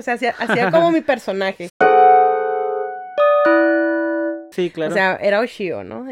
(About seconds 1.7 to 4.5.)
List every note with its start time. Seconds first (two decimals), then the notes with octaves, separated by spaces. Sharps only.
1.81 G#4 A4 C5 F#5
3.18 D5 D#6
3.45 E4 D5 F#6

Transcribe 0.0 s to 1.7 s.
O sea, hacía, hacía como mi personaje.